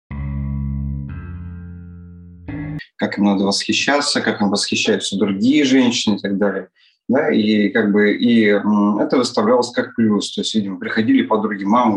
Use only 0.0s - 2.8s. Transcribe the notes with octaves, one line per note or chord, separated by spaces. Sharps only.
C#2
F2
G#1 C#4 D4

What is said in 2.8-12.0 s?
как им надо восхищаться, как им восхищаются другие женщины и так далее да, и как бы и это выставлялось как плюс, то есть, видимо, приходили подруги мамы,